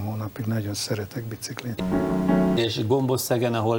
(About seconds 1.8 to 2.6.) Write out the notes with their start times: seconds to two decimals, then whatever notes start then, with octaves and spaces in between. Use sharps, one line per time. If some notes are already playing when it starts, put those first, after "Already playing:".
Already playing: F#2
1.91 D#3 F#3 A3 C#4
2.10 F#2
2.28 D#3 F#3 A3 C#4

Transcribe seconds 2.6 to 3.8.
És Gomboszegen, ahol